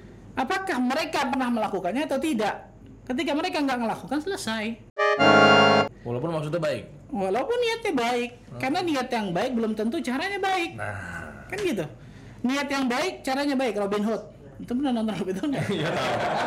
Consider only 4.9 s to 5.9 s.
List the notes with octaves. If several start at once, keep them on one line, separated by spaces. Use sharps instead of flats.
G#4 D5 D#5
G#2 D#3 A3 C#4 F5 F6